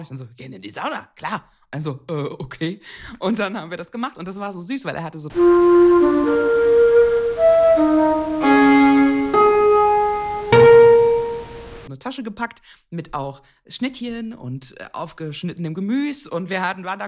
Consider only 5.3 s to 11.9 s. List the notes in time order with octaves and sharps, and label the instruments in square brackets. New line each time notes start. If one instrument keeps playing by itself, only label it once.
[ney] F4
D4
A#4
E5
D#4
[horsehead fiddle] C#4 G#4
[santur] G#4
[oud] A#4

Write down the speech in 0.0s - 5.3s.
Ich dann so, gehen in die Sauna, klar. Also, äh, okay. Und dann haben wir das gemacht und das war so süß, weil er hatte so